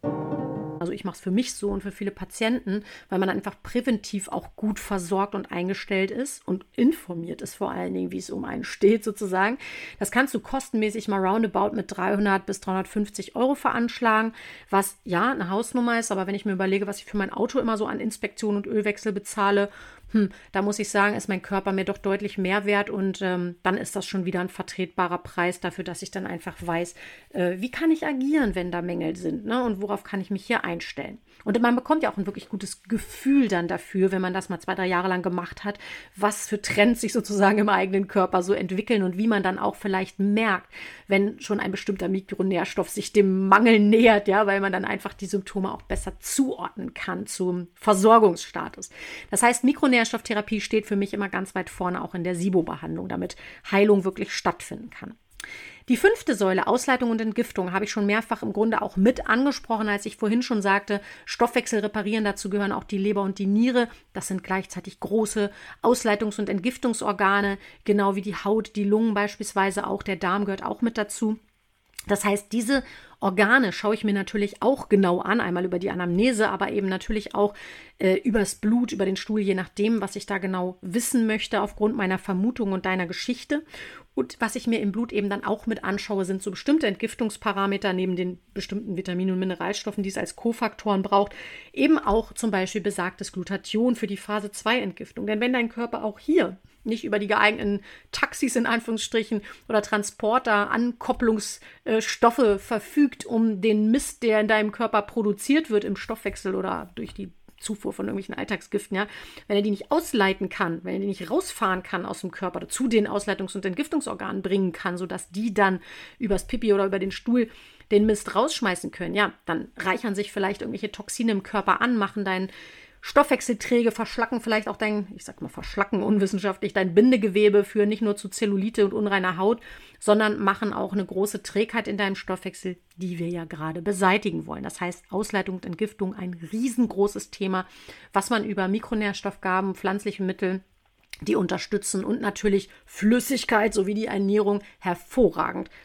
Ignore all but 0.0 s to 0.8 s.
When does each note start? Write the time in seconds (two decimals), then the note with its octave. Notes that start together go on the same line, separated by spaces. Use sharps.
0.03 D2 C3 D#3 G3 D4
0.21 D#4
0.31 D4
0.38 C4
0.55 G#3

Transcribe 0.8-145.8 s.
Also ich mache es für mich so und für viele Patienten, weil man einfach präventiv auch gut versorgt und eingestellt ist und informiert ist vor allen Dingen, wie es um einen steht sozusagen. Das kannst du kostenmäßig mal roundabout mit 300 bis 350 Euro veranschlagen, was ja eine Hausnummer ist. Aber wenn ich mir überlege, was ich für mein Auto immer so an Inspektion und Ölwechsel bezahle hm, da muss ich sagen, ist mein Körper mir doch deutlich mehr wert und ähm, dann ist das schon wieder ein vertretbarer Preis dafür, dass ich dann einfach weiß, äh, wie kann ich agieren, wenn da Mängel sind ne? und worauf kann ich mich hier einstellen. Und man bekommt ja auch ein wirklich gutes Gefühl dann dafür, wenn man das mal zwei, drei Jahre lang gemacht hat, was für Trends sich sozusagen im eigenen Körper so entwickeln und wie man dann auch vielleicht merkt, wenn schon ein bestimmter Mikronährstoff sich dem Mangel nähert, ja, weil man dann einfach die Symptome auch besser zuordnen kann zum Versorgungsstatus. Das heißt, Mikronährstoffe Mikronährstofftherapie steht für mich immer ganz weit vorne auch in der SIBO-Behandlung, damit Heilung wirklich stattfinden kann. Die fünfte Säule, Ausleitung und Entgiftung, habe ich schon mehrfach im Grunde auch mit angesprochen, als ich vorhin schon sagte, Stoffwechsel reparieren, dazu gehören auch die Leber und die Niere. Das sind gleichzeitig große Ausleitungs- und Entgiftungsorgane, genau wie die Haut, die Lungen beispielsweise auch, der Darm gehört auch mit dazu. Das heißt, diese Organe schaue ich mir natürlich auch genau an, einmal über die Anamnese, aber eben natürlich auch äh, übers Blut, über den Stuhl, je nachdem, was ich da genau wissen möchte, aufgrund meiner Vermutung und deiner Geschichte. Und was ich mir im Blut eben dann auch mit anschaue, sind so bestimmte Entgiftungsparameter neben den bestimmten Vitaminen und Mineralstoffen, die es als Kofaktoren braucht. Eben auch zum Beispiel besagtes Glutathion für die Phase 2 Entgiftung. Denn wenn dein Körper auch hier nicht über die geeigneten Taxis in Anführungsstrichen oder Transporter, Ankopplungsstoffe verfügt, um den Mist, der in deinem Körper produziert wird im Stoffwechsel oder durch die Zufuhr von irgendwelchen Alltagsgiften, ja, wenn er die nicht ausleiten kann, wenn er die nicht rausfahren kann aus dem Körper oder zu den Ausleitungs- und Entgiftungsorganen bringen kann, sodass die dann übers Pipi oder über den Stuhl den Mist rausschmeißen können, ja, dann reichern sich vielleicht irgendwelche Toxine im Körper an, machen deinen Stoffwechselträge verschlacken vielleicht auch dein, ich sag mal verschlacken unwissenschaftlich, dein Bindegewebe für nicht nur zu Zellulite und unreiner Haut, sondern machen auch eine große Trägheit in deinem Stoffwechsel, die wir ja gerade beseitigen wollen. Das heißt, Ausleitung und Entgiftung ein riesengroßes Thema, was man über Mikronährstoffgaben, pflanzliche Mittel die unterstützen und natürlich Flüssigkeit sowie die Ernährung hervorragend